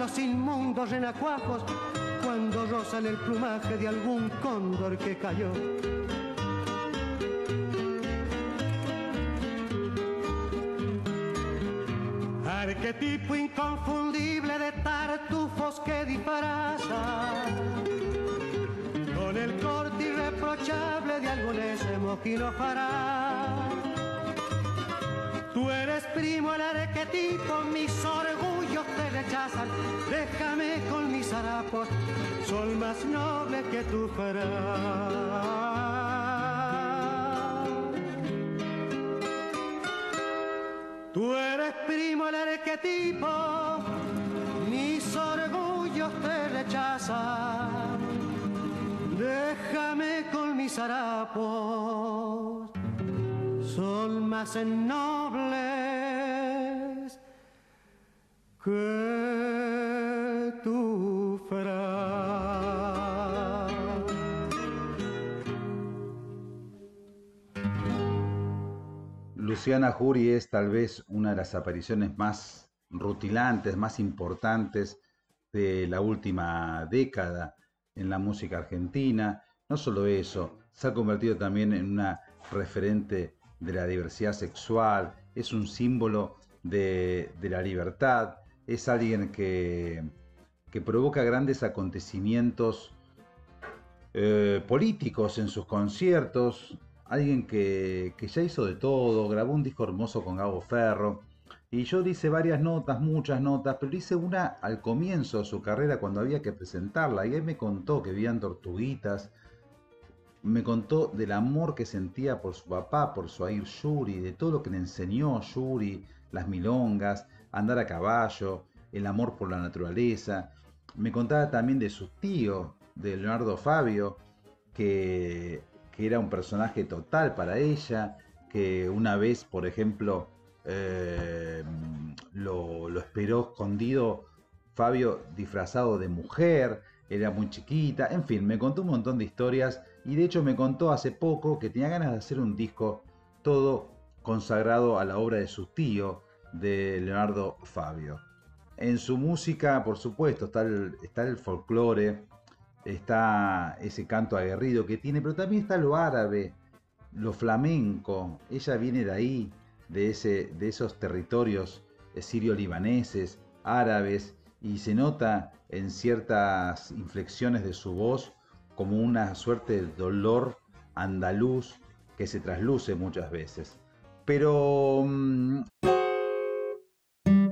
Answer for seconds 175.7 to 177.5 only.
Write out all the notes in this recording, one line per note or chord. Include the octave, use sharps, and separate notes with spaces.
F#4 G#4 C5 F#5
G3